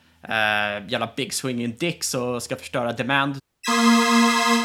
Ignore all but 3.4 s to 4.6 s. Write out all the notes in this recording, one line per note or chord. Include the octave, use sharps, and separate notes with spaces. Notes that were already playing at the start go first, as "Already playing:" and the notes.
A#3 C6 D#6 G#6 B6 E7